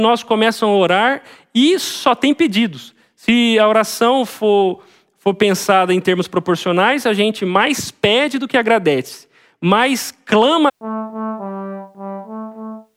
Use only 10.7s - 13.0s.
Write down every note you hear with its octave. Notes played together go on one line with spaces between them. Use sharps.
A3
A3
G3
G3
A3
A3